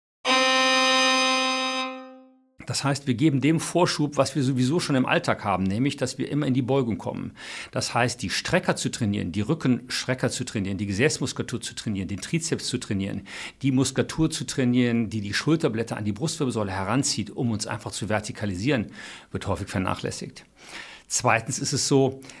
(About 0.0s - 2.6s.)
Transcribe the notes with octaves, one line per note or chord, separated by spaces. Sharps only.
C4 D#6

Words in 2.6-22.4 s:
Das heißt, wir geben dem Vorschub, was wir sowieso schon im Alltag haben, nämlich, dass wir immer in die Beugung kommen. Das heißt, die Strecker zu trainieren, die Rückenstrecker zu trainieren, die Gesäßmuskulatur zu trainieren, den Trizeps zu trainieren, die Muskulatur zu trainieren, die die Schulterblätter an die Brustwirbelsäule heranzieht, um uns einfach zu vertikalisieren, wird häufig vernachlässigt. Zweitens ist es so,